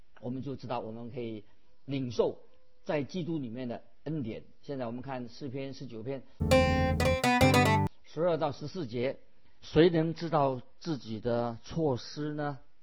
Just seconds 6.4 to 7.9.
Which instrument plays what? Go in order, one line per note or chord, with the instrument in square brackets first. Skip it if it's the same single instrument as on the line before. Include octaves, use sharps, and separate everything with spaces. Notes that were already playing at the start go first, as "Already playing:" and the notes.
Already playing: [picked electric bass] F#1 E2 D3 A3
[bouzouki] C4
B3
C4
B3
[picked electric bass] G2 D3 G3 [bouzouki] C4
[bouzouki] B3
A3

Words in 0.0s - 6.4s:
我们就知道，我们可以领受在基督里面的恩典。现在我们看诗篇十九篇